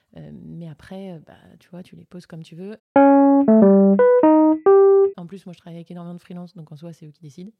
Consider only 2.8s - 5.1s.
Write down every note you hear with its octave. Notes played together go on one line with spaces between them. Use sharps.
C#4
A3
G3
B4
D#4
G4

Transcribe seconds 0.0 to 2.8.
Euh, mais après, bah, tu vois, tu les poses comme tu veux.